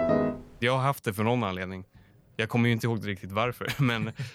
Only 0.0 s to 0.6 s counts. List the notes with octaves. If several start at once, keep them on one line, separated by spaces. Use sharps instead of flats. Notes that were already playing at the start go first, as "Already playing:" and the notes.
Already playing: E2 E5
D#3 G#3 B3 D#5